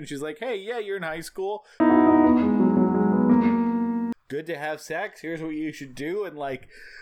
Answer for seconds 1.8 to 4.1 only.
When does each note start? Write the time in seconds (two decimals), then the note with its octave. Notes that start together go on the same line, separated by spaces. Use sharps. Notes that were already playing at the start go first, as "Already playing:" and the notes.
Already playing: B3 D#4 E4
1.90 F#4
2.07 D#4
2.24 B3
2.42 G#3
2.60 F#3
2.77 F#3
2.94 G#3
3.12 B3
3.29 A#3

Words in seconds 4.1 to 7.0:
Good to have sex. Here's what you should do." And like,